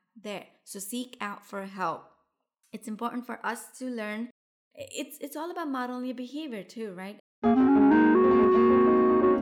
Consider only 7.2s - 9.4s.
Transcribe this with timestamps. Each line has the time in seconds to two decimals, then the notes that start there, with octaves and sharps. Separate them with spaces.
7.44 A#3 G#4
7.56 C4 F#4
7.67 C#4
7.75 G#3
7.79 C#4
7.91 A#3 D#4
8.15 F#4
8.24 C4
8.31 A#3
8.39 G#3
8.55 A#3
8.70 C4
8.86 D#4
9.10 D#4
9.22 C#4 F#4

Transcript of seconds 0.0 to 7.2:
there. So seek out for help. It's important for us to learn. It's it's all about modeling behavior too, right?